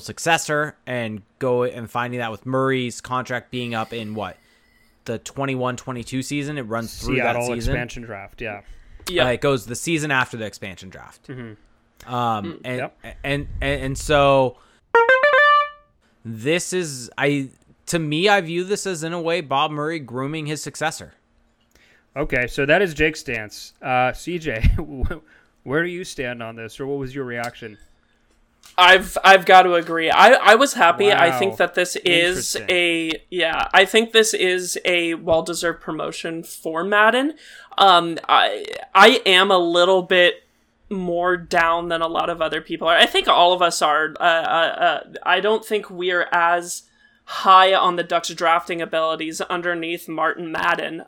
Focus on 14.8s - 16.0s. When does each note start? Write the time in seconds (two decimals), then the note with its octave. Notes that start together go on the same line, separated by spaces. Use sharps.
14.95 A#4
15.09 C5
15.23 D5
15.33 C5
15.38 D5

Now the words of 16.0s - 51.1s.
this is I to me I view this as in a way Bob Murray grooming his successor. Okay, so that is Jake's stance. Uh, CJ, where do you stand on this, or what was your reaction? I've I've got to agree. I I was happy. I think that this is a yeah. I think this is a well deserved promotion for Madden. Um, I I am a little bit more down than a lot of other people are. I think all of us are. Uh, uh, uh, I don't think we're as high on the Ducks drafting abilities underneath Martin Madden.